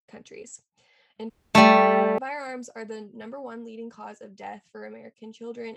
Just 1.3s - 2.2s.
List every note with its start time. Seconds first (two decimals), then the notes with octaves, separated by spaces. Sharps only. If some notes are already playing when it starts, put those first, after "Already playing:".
1.55 G3 A3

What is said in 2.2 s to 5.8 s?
firearms are the number one leading cause of death for American children